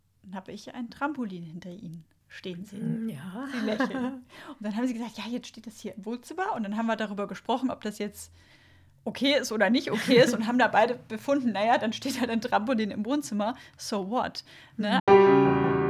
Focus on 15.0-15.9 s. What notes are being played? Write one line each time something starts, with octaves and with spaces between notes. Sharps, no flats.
F#3 G3 G4
C#3
E2
E2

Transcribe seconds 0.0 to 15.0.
habe ich ein Trampolin hinter ihnen stehen sehen. Mm, ja. Sie lächeln. Und dann haben sie gesagt, ja, jetzt steht das hier im Wohnzimmer. Und dann haben wir darüber gesprochen, ob das jetzt okay ist oder nicht okay ist und haben da beide befunden, naja, dann steht halt ein Trampolin im Wohnzimmer, so what? Ne?